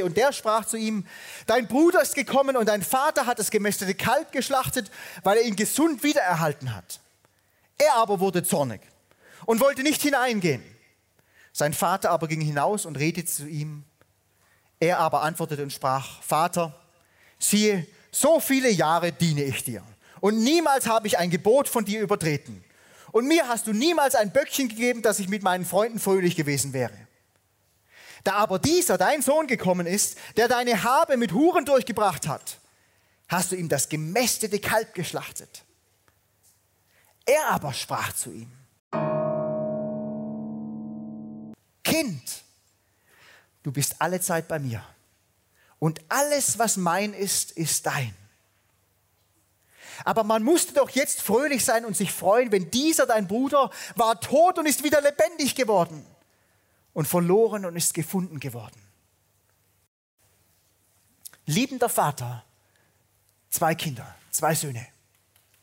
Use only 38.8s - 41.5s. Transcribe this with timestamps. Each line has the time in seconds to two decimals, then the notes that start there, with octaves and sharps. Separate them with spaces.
38.93 D2 A2 D#3 C#5 C#6 D#6